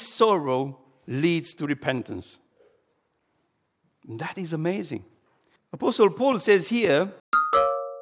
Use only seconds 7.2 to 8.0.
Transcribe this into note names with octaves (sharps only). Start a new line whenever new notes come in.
D#6 F6
A#4 C#5 F5 D6 E6